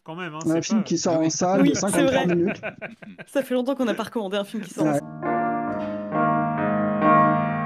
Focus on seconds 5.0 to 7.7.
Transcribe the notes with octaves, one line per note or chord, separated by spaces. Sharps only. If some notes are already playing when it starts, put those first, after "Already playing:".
Already playing: D#3 A#3 D4
A#3 D4 F4
G#2
D#3 A#3
G#2
D#3 A#3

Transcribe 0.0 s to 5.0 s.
quand même. Hein, Un film pas- qui sort en salle Oui, de c'est 53 vrai. minutes. Ça fait longtemps qu'on n'a pas recommandé un film qui sort en Ouais.